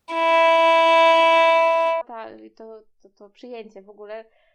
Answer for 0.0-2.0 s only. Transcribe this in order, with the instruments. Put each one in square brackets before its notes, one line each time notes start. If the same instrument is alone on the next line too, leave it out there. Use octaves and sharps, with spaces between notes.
[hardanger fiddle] E4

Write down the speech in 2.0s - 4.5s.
ta, to, to, to przyjęcie w ogóle,